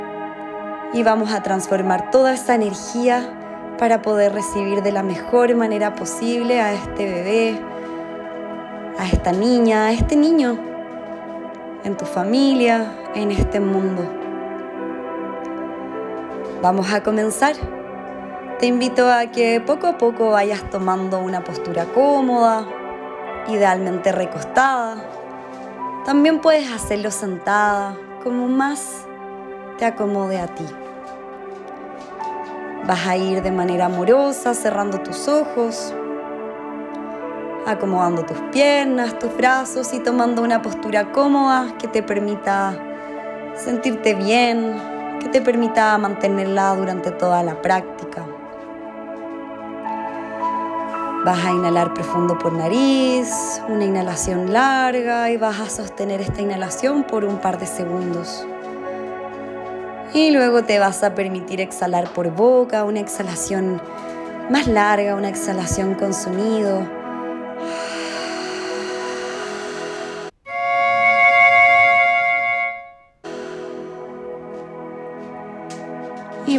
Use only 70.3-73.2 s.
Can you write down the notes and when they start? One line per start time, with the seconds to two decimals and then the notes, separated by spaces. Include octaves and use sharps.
70.50 C#5 F5